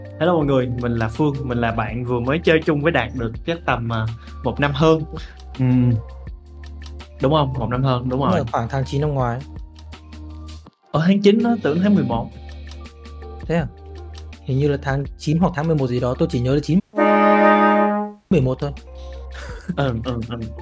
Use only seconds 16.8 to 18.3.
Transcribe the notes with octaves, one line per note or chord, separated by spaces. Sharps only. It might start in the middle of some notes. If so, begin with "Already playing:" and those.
G#3 D4 D#4 F4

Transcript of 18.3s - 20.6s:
11 thôi. Ừ, ừ, ừ.